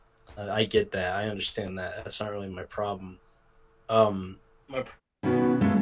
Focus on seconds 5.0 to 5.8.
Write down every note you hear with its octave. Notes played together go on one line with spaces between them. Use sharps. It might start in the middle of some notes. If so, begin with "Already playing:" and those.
B2 D#3 B3 C#4 F#4
G#3 A3 C#4 F4 A4 A#4